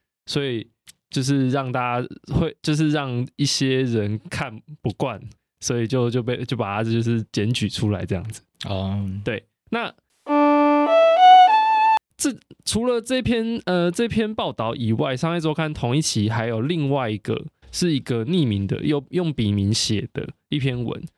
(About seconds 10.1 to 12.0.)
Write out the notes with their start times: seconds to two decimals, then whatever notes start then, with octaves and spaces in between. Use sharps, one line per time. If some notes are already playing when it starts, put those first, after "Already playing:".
10.28 D4
10.89 E5
11.19 F#5
11.50 A5